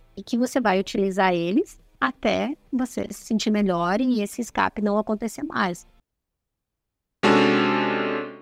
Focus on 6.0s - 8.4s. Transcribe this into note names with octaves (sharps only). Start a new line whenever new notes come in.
C3 G#3 C#4 D4 F#4 A4